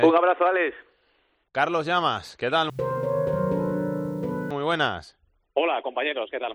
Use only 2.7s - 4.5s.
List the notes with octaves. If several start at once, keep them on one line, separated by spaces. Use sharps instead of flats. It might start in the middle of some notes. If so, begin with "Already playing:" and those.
Already playing: C3
D#3 A#4 C5
B3
B4 C#5
D#3
A#4 C5
F#3
D4 A4 B4
D4
D#3
F#3
B3 A4 B4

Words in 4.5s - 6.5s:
Muy buenas. Hola, compañeros, ¿qué tal?